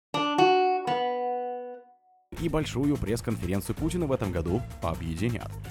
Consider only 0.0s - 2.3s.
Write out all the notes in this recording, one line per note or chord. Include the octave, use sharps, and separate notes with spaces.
D4
F#4
B3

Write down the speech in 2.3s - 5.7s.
и большую пресс-конференцию Путина в этом году объединят.